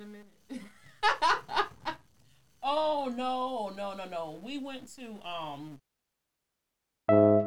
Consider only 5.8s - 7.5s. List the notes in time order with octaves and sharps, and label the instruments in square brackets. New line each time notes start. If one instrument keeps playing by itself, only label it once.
[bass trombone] G#2 [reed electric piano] E5